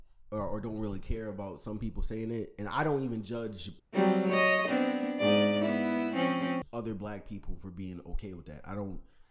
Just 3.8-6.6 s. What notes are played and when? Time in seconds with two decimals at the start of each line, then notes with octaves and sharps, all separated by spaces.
3.93 F#3 G3 C4
4.29 C#5 D#5
4.69 B3 C4 D4
5.19 G#2 D5
5.61 B3 E4
6.13 F3 C4 C#4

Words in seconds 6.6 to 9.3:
other black people for being okay with that. I don't